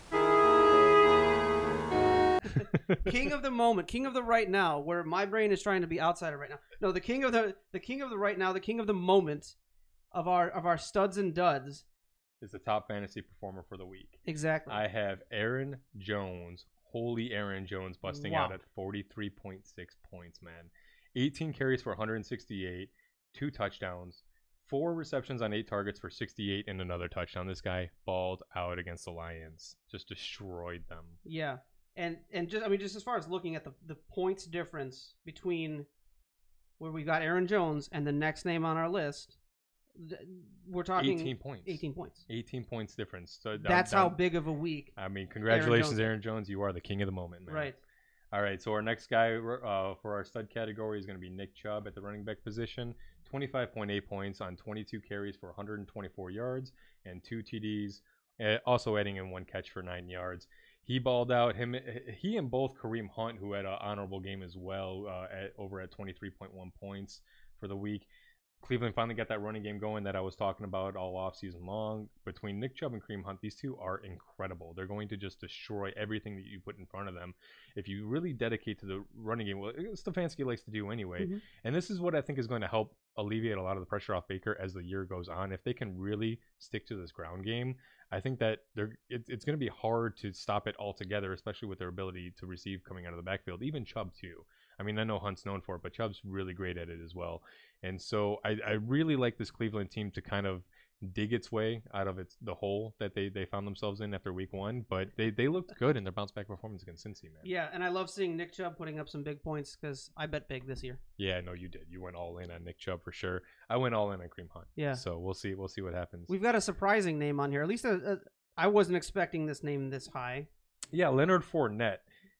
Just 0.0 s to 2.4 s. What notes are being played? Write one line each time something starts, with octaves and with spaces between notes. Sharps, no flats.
D#3 E4 G#4
D#2
D#2
D#2
A3
D#2
G#2 D#4 F#4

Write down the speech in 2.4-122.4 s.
king of the moment, king of the right now, where my brain is trying to be outside of right now. No, the king of the the king of the right now, the king of the moment of our of our studs and duds. is the top fantasy performer for the week. Exactly. I have Aaron Jones, holy Aaron Jones, busting out at 43.6 points, man. 18 carries for 168, two touchdowns, four receptions on eight targets for 68 and another touchdown. This guy balled out against the Lions, just destroyed them. yeah, and and just I mean, just as far as looking at the the points difference between where we got Aaron Jones and the next name on our list, th- we're talking 18 points. 18 points. 18 points difference. So That's how big of a week. I mean, congratulations, Jones. Aaron Jones. You are the king of the moment, man. Right. All right, so our next guy uh, for our stud category is going to be Nick Chubb at the running back position. 25.8 points on 22 carries for 124 yards and two TDs, uh, also adding in one catch for nine yards. He balled out. Him, he and both Kareem Hunt, who had an honorable game as well, uh, at, over at 23.1 points for the week. Cleveland finally got that running game going that I was talking about all offseason long. Between Nick Chubb and Kareem Hunt, these two are incredible. They're going to just destroy everything that you put in front of them. If you really dedicate to the running game, well, Stefanski likes to do anyway. Mhm. And this is what I think is going to help alleviate a lot of the pressure off Baker as the year goes on. If they can really stick to this ground game, I think that they're it, it's going to be hard to stop it altogether, especially with their ability to receive coming out of the backfield. Even Chubb too. I mean, I know Hunt's known for it, but Chubb's really great at it as well. And so I, I really like this Cleveland team to kind of dig its way out of its the hole that they, they found themselves in after week one. But they, they looked good in their bounce back performance against Cincy, man. Yeah, and I love seeing Nick Chubb putting up some big points because I bet big this year. Yeah, no, you did. You went all in on Nick Chubb for sure. I went all in on Kareem Hunt. Yeah. So we'll see. We'll see what happens. We've got a surprising name on here. At least uh, uh, I wasn't expecting this name this high. yeah, Leonard Fournette.